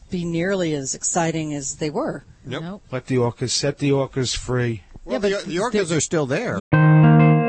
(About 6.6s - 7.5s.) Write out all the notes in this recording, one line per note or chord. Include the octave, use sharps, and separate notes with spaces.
D#3 C5
A#3
C5